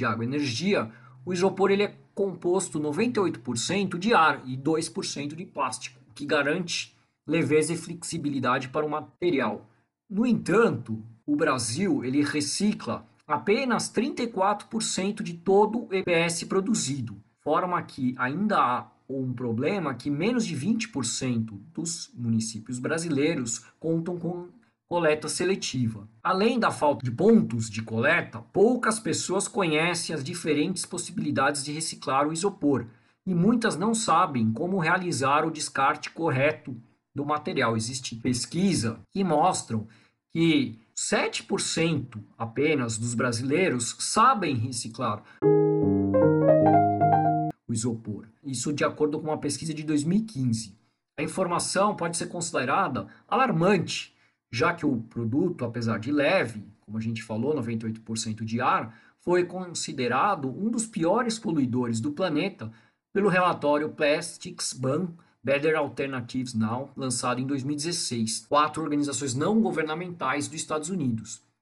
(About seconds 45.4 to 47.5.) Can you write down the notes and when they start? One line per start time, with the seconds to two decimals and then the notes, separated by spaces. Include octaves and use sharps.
45.42 D#3 G#4
45.82 G2
46.14 C5
46.21 D#3 A#4
46.41 C#5
46.48 D#5
46.61 G#2
46.66 G5
46.73 F5
47.00 D#3 F5
47.12 G5
47.25 F5